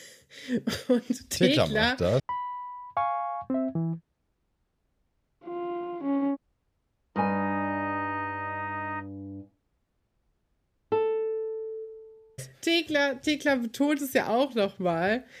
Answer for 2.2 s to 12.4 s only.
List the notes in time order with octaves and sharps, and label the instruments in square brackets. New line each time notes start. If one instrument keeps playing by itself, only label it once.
[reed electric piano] B5
F5 G#5 C#6
C4 E5
E3
[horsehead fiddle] F4
C#4
[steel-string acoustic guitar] G2 G#5 [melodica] D#4 D#5
[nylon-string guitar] A4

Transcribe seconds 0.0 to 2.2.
Und Thekla,